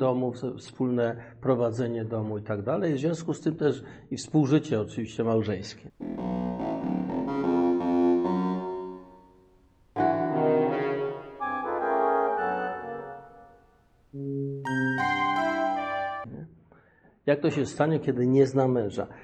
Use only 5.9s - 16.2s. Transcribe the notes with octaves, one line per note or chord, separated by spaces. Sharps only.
E1
B1
A1
D1
F1
C#3
F2
F2
F#2
D3 E3 F#4
C3 D#3
C#3
G2 C4 G#5 D6
D#4 F4 G#4 A4 B4
A3 C#4 G#4 A#4 G5
G2 F#3 B3 A4 A5 F#6
C#3 A#3
C#3
C3 A#5 G6
G2 F#5 G5 C6
E4 G5
D5